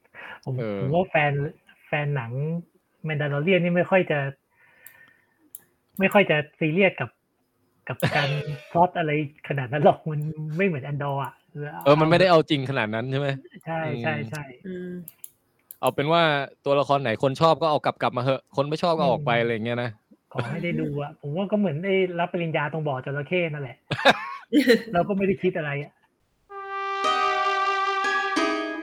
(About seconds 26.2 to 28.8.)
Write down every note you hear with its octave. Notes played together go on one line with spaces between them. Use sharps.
G4
D#5 F#5
G#5
D#4 E4 G#4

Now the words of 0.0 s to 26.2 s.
ผมเออผมว่าแฟนแฟนหนัง Mandalorian นี่ไม่ค่อยจะ ไม่ค่อยจะซีเรียสกับกับการพล็อตอะไรขนาดนั้นหรอกมันไม่เหมือนแอนดอร์อะเออมันไม่ได้เอาจริงขนาดนั้นใช่ไหมใช่ใช่ใช่อืมเอาเป็นว่าตัวละครไหนคนชอบก็เอากลับกลับมาเหอะ คนไม่ชอบก็อืมออกไปอะไรอย่างเงี้ยนะขอให้ได้ดูอะผมว่าก็เหมือนได้รับปริญญาตรงบ่อจระเข้นั่นแหละเราก็ไม่ได้คิดอะไรอะ